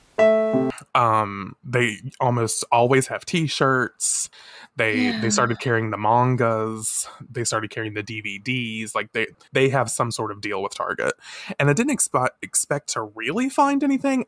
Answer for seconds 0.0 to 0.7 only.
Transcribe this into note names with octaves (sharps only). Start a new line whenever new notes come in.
A3 E5
C3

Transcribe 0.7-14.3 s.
Um, they almost always have T-shirts. They Yeah. they started carrying the mangas. They started carrying the DVDs. Like they they have some sort of deal with Target. And I didn't expect expect to really find anything.